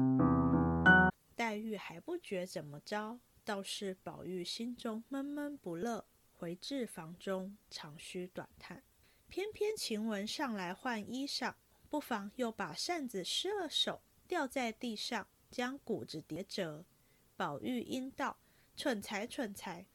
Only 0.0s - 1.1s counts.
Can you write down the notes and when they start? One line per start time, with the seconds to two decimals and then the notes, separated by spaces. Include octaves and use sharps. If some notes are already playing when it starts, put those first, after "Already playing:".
Already playing: C3
0.19 E2
0.53 E2
0.86 F#3 F#6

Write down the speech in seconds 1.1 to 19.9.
黛玉还不觉怎么着，倒是宝玉心中闷闷不乐，回至房中长吁短叹。偏偏晴雯上来换衣裳，不妨又把扇子失了手。掉在地上，将谷子叠折。宝玉应道：“蠢材，蠢材！